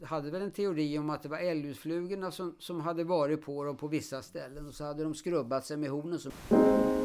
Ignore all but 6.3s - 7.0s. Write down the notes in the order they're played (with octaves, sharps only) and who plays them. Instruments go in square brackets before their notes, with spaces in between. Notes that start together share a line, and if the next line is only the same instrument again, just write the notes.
[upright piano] G#3 C4 D#4